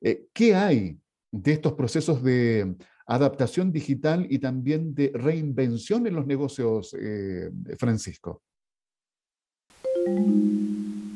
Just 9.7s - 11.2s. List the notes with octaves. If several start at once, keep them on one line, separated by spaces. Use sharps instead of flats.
C5
F4
G3
G#3
D#4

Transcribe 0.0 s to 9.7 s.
¿Qué hay de estos procesos de adaptación digital y también de reinvención en los negocios, eh, Francisco?